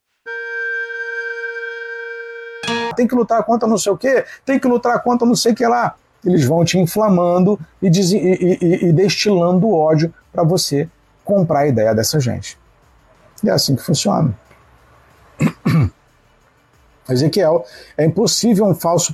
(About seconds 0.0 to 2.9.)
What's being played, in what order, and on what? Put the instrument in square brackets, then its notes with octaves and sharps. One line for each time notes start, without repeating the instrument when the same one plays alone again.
[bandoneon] A#4 [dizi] G6
[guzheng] A#3 G#5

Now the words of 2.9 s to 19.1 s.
tem que lutar contra não sei o quê, tem que lutar contra não sei o que lá. Eles vão te inflamando e, e, e, e destilando ódio para você comprar a ideia dessa gente. E é assim que funciona. Ezequiel, é impossível um falso